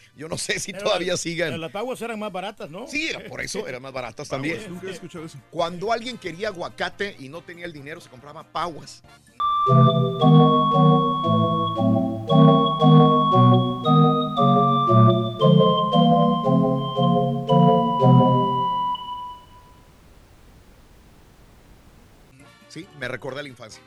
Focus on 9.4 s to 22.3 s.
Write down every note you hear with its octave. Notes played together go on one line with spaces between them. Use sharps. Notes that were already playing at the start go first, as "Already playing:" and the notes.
Already playing: D6
C3 E3 A3
D#3 G#3 B3 C#6
D#3 F#3 B3
A2 E3 A3
A2 F#3 A3 C4
D#3 F#3 A3 C4 C#6
D#3 G#3 B3 C#6
B2 F#3 B3
D#3 G#3 B3 D#6
C#3 F#3 A#3 D6
A#2 F#3 A3
D3 F3 G#3 C6
E3 G3 A#3 C6
C#3 F3 A3 C4
C#3 F3 A#3
D3 F3 A#3 B5
C3 F3 G#3 B3